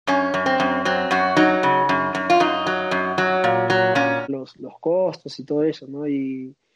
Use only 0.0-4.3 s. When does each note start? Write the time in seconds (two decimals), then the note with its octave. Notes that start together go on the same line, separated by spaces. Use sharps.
0.07 F#2 C#4
0.34 F#2
0.46 C4
0.60 F#2
0.85 F#3 C4
1.11 F#2 F#4
1.37 F#3 D#4
1.63 C#3
1.89 F#2
2.15 F#2
2.30 F4
2.40 F#2 D#4
2.67 F#3
2.91 F#2
3.18 F#3
3.44 A#2
3.70 F#3
3.95 A#2 C#4